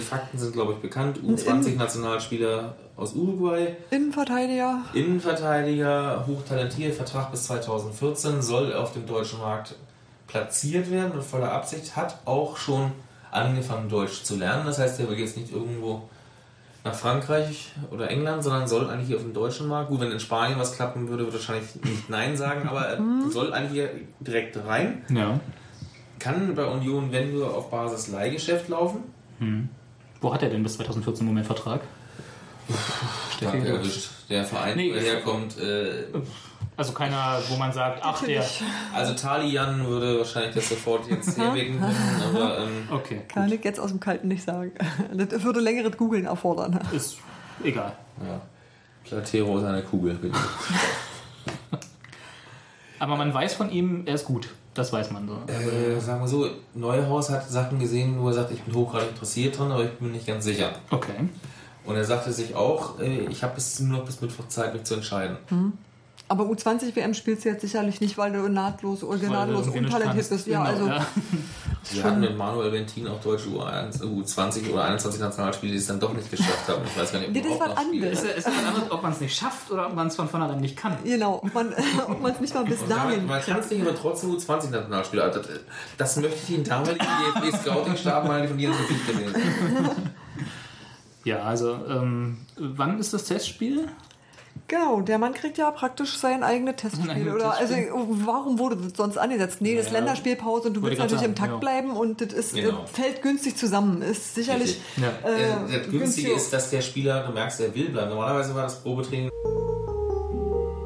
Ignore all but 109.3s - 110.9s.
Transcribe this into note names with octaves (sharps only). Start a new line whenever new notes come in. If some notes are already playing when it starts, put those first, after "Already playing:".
Already playing: A1 A#4
A2 E3 A4
A#4
A4
D2 G#4
G4
C#3 F3 G#3 B3
A#4